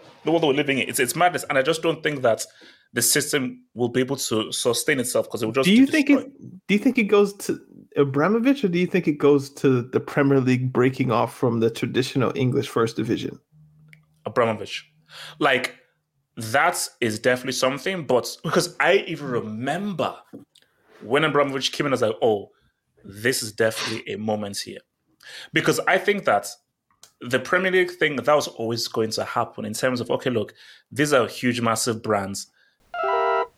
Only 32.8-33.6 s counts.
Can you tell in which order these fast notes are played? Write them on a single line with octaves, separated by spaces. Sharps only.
F5 E5 G4 B5 A#4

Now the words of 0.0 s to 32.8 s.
The world that we're living in, it's it's madness, and I just don't think that the system will be able to sustain itself because it will just. Do you think it? Do you think it goes to Abramovich, or do you think it goes to the Premier League breaking off from the traditional English First Division? Abramovich, like that is definitely something. But because I even remember when Abramovich came in, I was like, oh, this is definitely a moment here, because I think that the Premier League thing that was always going to happen in terms of okay, look, these are huge, massive brands